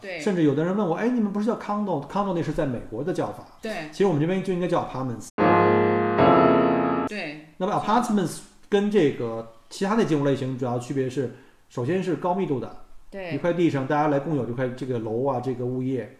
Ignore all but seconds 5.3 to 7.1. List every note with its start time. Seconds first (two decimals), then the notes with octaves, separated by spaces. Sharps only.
5.38 G#2 F3 A#3
6.18 F2 C#3 F3 A#3 E4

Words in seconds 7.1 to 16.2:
对那么 apartments 跟这个其他的建筑类型主要区别是，首先是高密度的，对一块地上大家来共有这块这个楼啊，这个物业。